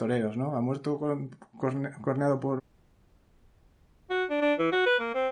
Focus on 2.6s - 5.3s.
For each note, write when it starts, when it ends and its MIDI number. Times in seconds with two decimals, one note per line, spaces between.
4.10 4.24 66
4.30 4.40 62
4.41 4.53 62
4.59 4.67 52
4.72 4.84 66
4.86 4.97 71
4.99 5.15 58
5.15 5.28 60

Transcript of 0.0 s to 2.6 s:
toreros, ¿no? ¿Ha muerto con, corne, corneado por